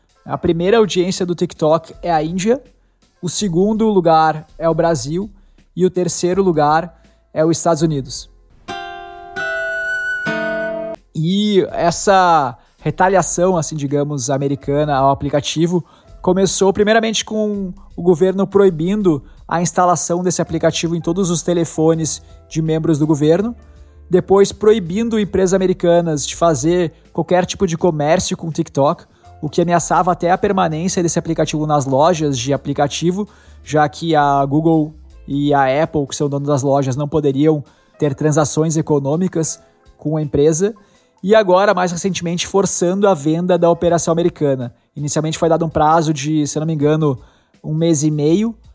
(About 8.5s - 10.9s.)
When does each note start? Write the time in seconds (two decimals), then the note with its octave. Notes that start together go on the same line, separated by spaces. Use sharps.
8.68 F4 G4
9.36 G4 E5 F#6
10.26 F3 A3 D#4